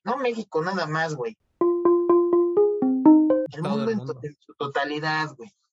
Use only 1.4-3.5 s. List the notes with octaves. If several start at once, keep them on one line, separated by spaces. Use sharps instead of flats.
F4
F4
F4
F4
G#4
C4
D#4
C5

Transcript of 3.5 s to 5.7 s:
El mundo, En, su totalidad, güey.